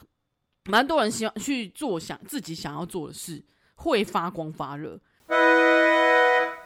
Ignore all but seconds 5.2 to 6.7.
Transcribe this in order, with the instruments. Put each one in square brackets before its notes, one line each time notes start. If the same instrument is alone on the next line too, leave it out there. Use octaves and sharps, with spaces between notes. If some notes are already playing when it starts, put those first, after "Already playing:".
[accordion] E4 B4 D#5 F#5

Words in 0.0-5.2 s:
蛮多人希望去做想自己想要做的事，会发光发热。